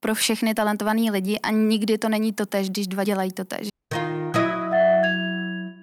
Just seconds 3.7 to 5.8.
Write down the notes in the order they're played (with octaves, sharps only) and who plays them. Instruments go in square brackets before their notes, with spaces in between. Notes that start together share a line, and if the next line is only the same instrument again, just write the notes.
[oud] D#3 D#4 F4
[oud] F#3 E4 D#5 [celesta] D#6
[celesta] E5 F#5 A6
G#6 F7